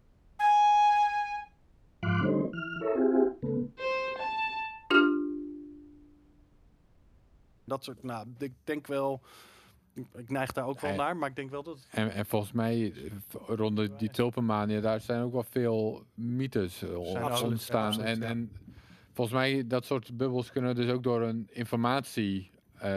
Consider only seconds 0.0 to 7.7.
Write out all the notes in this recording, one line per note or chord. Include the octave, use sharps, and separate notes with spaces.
G#5
G#2 F3 F5 C6 D6 F#6
D3 G3 A3 C#4 D#4 C5
E3 F6
E4 A4 A#4 C#5 E5
C4 E4 F4 G4 G#4
C#3 A3 B3
C5
A5
D4 F4 G4 F6